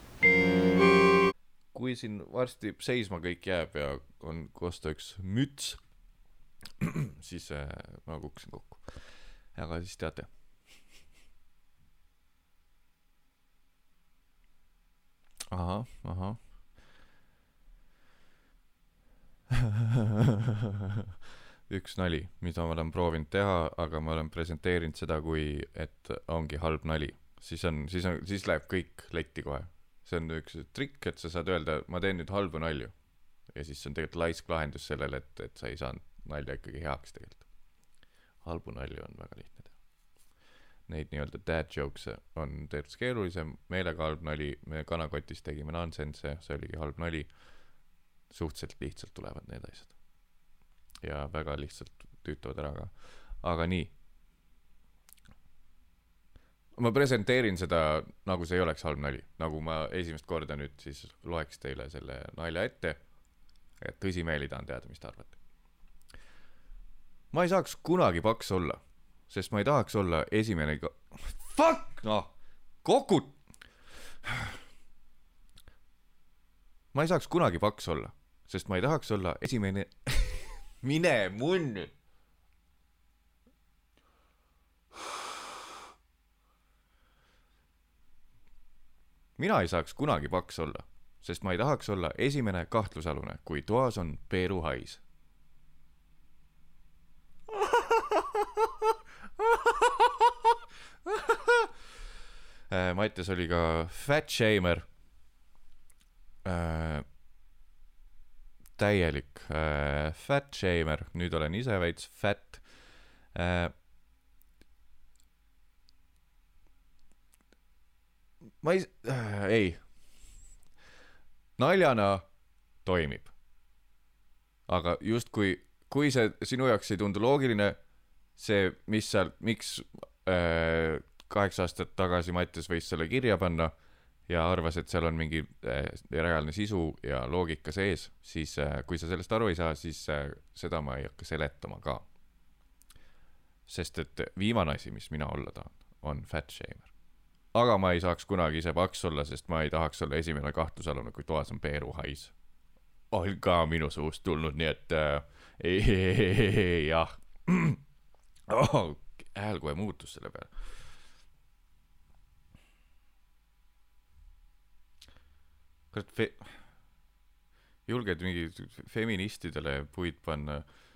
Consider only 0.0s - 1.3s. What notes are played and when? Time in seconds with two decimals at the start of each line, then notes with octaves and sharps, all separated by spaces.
0.23 F#2 F3 A#4 C7
0.79 G4 C6 C#6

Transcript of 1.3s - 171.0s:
kui siin varsti seisma kõik jääb ja on osta üks müts, siis äh, ma kukkusin kokku. aga siis teate. Ahah, ahah üks nali, mida ma olen proovinud teha, aga ma olen presenteerinud seda kui, et ongi halb nali. siis on, siis on, siis läheb kõik letti kohe. see on üks trikk, et sa saad öelda, ma teen nüüd halbu nalju. ja siis on tegelikult laisk lahendus sellele, et, et sa ei saanud nalja ikkagi heaks tegelikult. halbu nalju on väga lihtne teha. Neid nii-öelda dad jokes'e on teatud keerulisem, meelega halb nali, me kanakotis tegime nonsense'e, see oligi halb nali. suhteliselt lihtsalt tulevad need asjad ja väga lihtsalt tüütavad ära ka. aga nii. ma presenteerin seda nagu see ei oleks halb nali, nagu ma esimest korda nüüd siis loeks teile selle nalja ette. et tõsimeeli tahan teada, mis te arvate. ma ei saaks kunagi paks olla, sest ma ei tahaks olla esimene ka-, fuck noh, kokut. ma ei saaks kunagi paks olla, sest ma ei tahaks olla esimene mine munni. mina ei saaks kunagi paks olla, sest ma ei tahaks olla esimene kahtlusalune, kui toas on peeruhais. Mattias oli ka fat shamer äh, täielik äh, fat shamer, nüüd olen ise veits fat äh,. ma ei äh,, ei. naljana toimib. aga justkui, kui see sinu jaoks ei tundu loogiline, see, mis seal, miks äh, kaheksa aastat tagasi Mattias võis selle kirja panna ja arvas, et seal on mingi äh, reaalne sisu ja loogika sees, siis äh, kui sa sellest aru ei saa, siis äh, seda ma ei hakka seletama ka. sest et viimane asi, mis mina olla tahan, on fat shamer. aga ma ei saaks kunagi ise paks olla, sest ma ei tahaks olla esimene kahtlusalune, kui toas on peeruhais. on ka minu suust tulnud, nii et äh, jah oh,. hääl kohe muutus selle peale kurat fe-, julged mingi feministidele puid panna